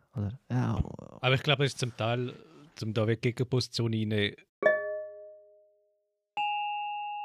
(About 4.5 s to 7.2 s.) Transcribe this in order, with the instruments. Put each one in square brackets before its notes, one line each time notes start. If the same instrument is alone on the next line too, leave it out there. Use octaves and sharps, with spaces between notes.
[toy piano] G#4 D#5
[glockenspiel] G#5 E7 F7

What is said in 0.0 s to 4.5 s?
Oder? Ja, Aber ich glaube, es ist zum Teil, zum da weg Gegenposition rein,